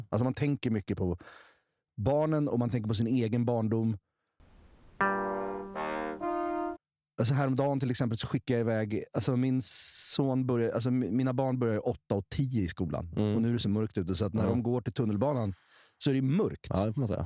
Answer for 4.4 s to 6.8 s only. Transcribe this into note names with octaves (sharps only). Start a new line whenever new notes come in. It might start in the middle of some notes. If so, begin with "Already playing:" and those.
G2 A#2 G3
D#2
D#4 F4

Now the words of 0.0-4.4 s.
Alltså man tänker mycket på barnen och man tänker på sin egen barndom.